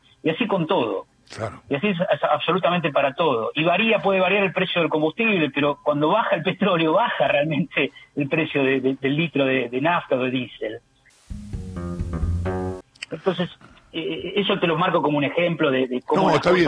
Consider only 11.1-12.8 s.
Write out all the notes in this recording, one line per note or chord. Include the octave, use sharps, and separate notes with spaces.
G#2
F#2
F2
F2
E2
F2
F#2